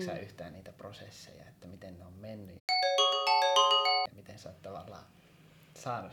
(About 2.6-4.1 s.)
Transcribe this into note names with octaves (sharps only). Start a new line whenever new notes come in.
F#5
C#5
G#4 C#6
G#4
F#5 A5
C#5
G#4 C6
G#4
F#5